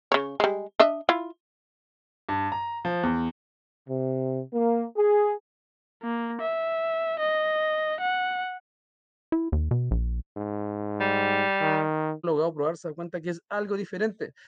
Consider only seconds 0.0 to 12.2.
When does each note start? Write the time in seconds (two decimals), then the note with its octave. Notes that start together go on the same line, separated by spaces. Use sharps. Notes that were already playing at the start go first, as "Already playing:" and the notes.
0.12 C#3 C#5
0.40 G3 G#3
0.80 D4 D#5 E5
1.09 E4 F4
2.29 G2
2.52 A#5
2.85 F3
3.03 E2
3.89 C3
4.53 A#3
4.97 G#4
6.03 A#3
6.41 E5
7.19 D#5
8.01 F#5
9.32 E4
9.52 D#2
9.71 B2
9.91 A#1
10.37 G#2
11.00 G3
11.61 D#3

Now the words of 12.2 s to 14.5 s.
logrado probar se da cuenta que es algo diferente.